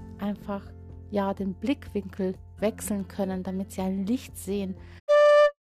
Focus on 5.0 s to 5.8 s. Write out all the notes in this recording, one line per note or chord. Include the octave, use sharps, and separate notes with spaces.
D5